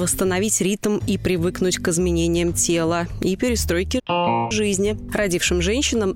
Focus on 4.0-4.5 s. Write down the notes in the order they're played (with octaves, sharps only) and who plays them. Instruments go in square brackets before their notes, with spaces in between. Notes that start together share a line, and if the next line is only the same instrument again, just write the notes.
[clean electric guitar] F3
A#2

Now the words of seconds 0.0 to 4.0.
восстановить ритм и привыкнуть к изменениям тела и перестройке